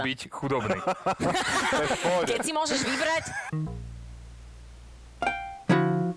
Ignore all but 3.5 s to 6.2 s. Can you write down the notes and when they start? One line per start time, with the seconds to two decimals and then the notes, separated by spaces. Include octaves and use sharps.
3.53 D#3
3.67 A#1
5.22 F5 G5
5.69 D3 F3 E4 F#4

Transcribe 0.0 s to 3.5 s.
byť chudobný. Keď si môžeš vybrať,